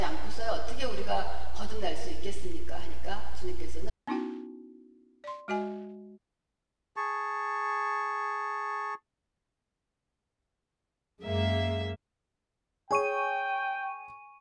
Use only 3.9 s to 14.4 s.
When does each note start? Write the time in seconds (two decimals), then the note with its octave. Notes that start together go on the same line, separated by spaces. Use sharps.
4.07 B3 C#4 D#4 E4 F#4 G5
5.24 D5 C6
5.48 G#3 F#4 D#5 G#5
6.97 G#4 A5 C#6
11.23 F#2 G#3 A#3 E5
12.91 G#4 C#5 G5 G#5 C#6 D#7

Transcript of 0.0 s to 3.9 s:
않고서 어떻게 우리가 거듭날 수 있겠습니까?